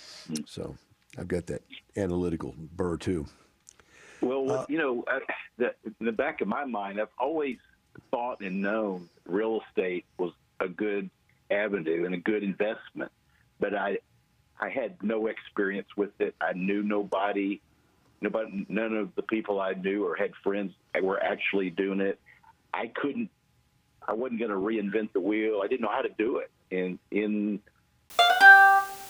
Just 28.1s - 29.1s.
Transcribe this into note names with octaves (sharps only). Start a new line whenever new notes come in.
F5
F#5
G4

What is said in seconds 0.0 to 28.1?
So I've got that analytical burr, too. Well, uh, you know, uh, the, in the back of my mind, I've always thought and known real estate was a good avenue and a good investment, but I, I had no experience with it. I knew nobody, nobody, none of the people I knew or had friends were actually doing it. I couldn't I wasn't going to reinvent the wheel. I didn't know how to do it. And in